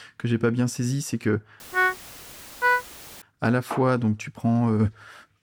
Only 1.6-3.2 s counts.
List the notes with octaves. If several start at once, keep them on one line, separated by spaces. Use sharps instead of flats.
F#4
B4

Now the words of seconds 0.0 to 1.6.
que j'ai pas bien saisi c'est que